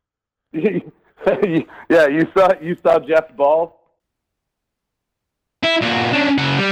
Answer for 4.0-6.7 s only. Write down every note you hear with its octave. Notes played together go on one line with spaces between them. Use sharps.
E4
A#2 F#4
C#4 D4
C#3 F#5
G3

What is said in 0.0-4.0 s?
yeah, you saw you saw Jeff's ball.